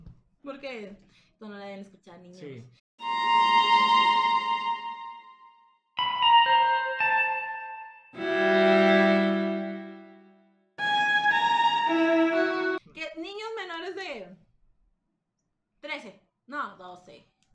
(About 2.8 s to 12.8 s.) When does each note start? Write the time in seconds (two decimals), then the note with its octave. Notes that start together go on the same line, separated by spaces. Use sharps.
3.04 A#5 C6
5.99 B5
6.22 A#5
6.46 C5
7.00 A5
8.17 G3 E4 F#4
10.80 G#5
11.32 A#5
11.87 E4
12.35 F#4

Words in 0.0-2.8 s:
Porque esto no la deben escuchar niños. Sí.